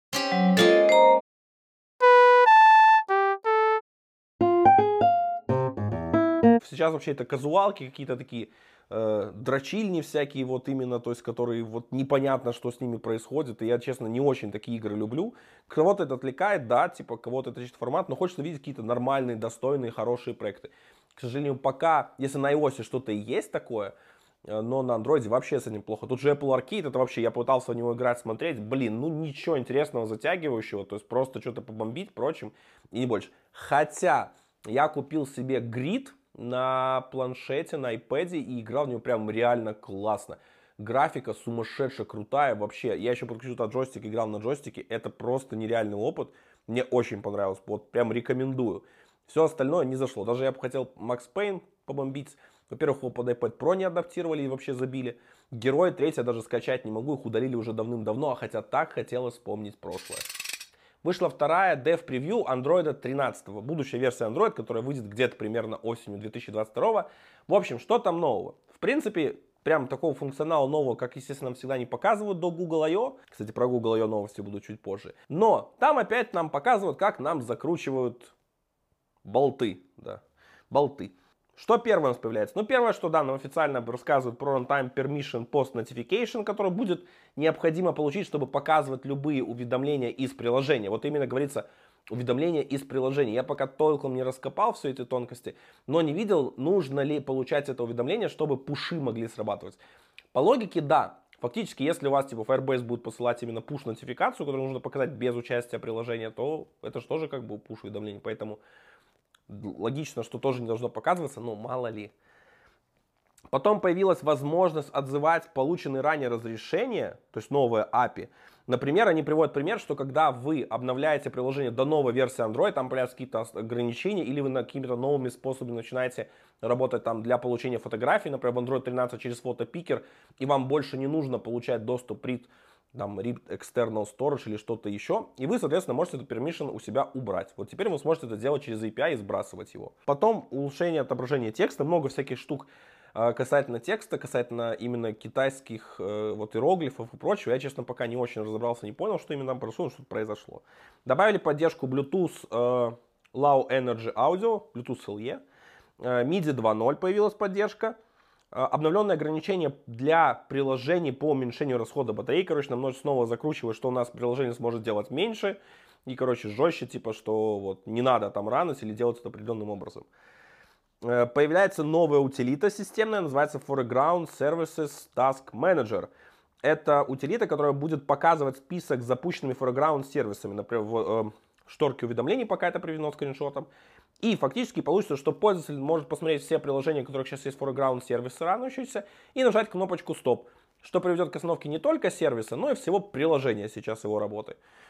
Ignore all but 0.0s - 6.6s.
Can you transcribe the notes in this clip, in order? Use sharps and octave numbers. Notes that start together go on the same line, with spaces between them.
C4 C#4 G4
F#3
G#3 A#3 F4 A4 D#5
C5 A#5
B4
A5
G4
A4
F4
G5
G#4
F5
C3
G#2
E2
E4
A#3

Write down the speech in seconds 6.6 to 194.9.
Сейчас вообще это казуалки какие-то такие, э, дрочильни всякие вот именно, то есть которые вот непонятно, что с ними происходит. И я, честно, не очень такие игры люблю. Кого-то это отвлекает, да, типа кого-то это ищет формат, но хочется видеть какие-то нормальные, достойные, хорошие проекты. К сожалению, пока, если на iOS что-то и есть такое, Э, но на андроиде вообще с этим плохо. Тут же Apple Arcade, это вообще, я пытался в него играть, смотреть, блин, ну ничего интересного, затягивающего, то есть просто что-то побомбить, прочим, и не больше. Хотя, я купил себе грид на планшете, на iPad и играл в него прям реально классно. Графика сумасшедшая, крутая вообще. Я еще подключил этот джойстик, играл на джойстике. Это просто нереальный опыт. Мне очень понравилось. Вот прям рекомендую. Все остальное не зашло. Даже я бы хотел Max Payne побомбить. Во-первых, его под iPad Pro не адаптировали и вообще забили. Героя третья даже скачать не могу, их удалили уже давным-давно, а хотя так хотелось вспомнить прошлое. Вышла вторая Dev Preview Android 13, будущая версия Android, которая выйдет где-то примерно осенью 2022. В общем, что там нового? В принципе, прям такого функционала нового, как, естественно, нам всегда не показывают до Google I.O. Кстати, про Google I.O. новости буду чуть позже. Но там опять нам показывают, как нам закручивают болты. Да, болты. Что первое у нас появляется? Ну, первое, что да, нам официально рассказывают про Runtime Permission Post Notification, который будет необходимо получить, чтобы показывать любые уведомления из приложения. Вот именно говорится уведомления из приложения. Я пока толком не раскопал все эти тонкости, но не видел, нужно ли получать это уведомление, чтобы пуши могли срабатывать. По логике, да. Фактически, если у вас типа Firebase будет посылать именно push-нотификацию, которую нужно показать без участия приложения, то это же тоже как бы push-уведомление. Поэтому логично, что тоже не должно показываться, но мало ли. Потом появилась возможность отзывать полученные ранее разрешения, то есть новое API. Например, они приводят пример, что когда вы обновляете приложение до новой версии Android, там появляются какие-то ограничения, или вы какими-то новыми способами начинаете работать там для получения фотографий, например, в Android 13 через фотопикер, и вам больше не нужно получать доступ при там RIP External Storage или что-то еще, и вы, соответственно, можете этот permission у себя убрать. Вот теперь вы сможете это делать через API и сбрасывать его. Потом улучшение отображения текста, много всяких штук э, касательно текста, касательно именно китайских э, вот иероглифов и прочего. Я, честно, пока не очень разобрался, не понял, что именно там происходит, что произошло. Добавили поддержку Bluetooth Low Energy Audio, Bluetooth LE, MIDI 2.0 появилась поддержка, обновленное ограничение для приложений по уменьшению расхода батареи. Короче, нам нужно снова закручивать, что у нас приложение сможет делать меньше и, короче, жестче, типа, что вот не надо там ранить или делать это определенным образом. Э, появляется новая утилита системная, называется Foreground Services Task Manager. Это утилита, которая будет показывать список с запущенными foreground сервисами, например, в шторке уведомлений, пока это приведено скриншотом. И фактически получится, что пользователь может посмотреть все приложения, у которых сейчас есть foreground сервисы ранующиеся, и нажать кнопочку стоп, что приведет к остановке не только сервиса, но и всего приложения сейчас его работы.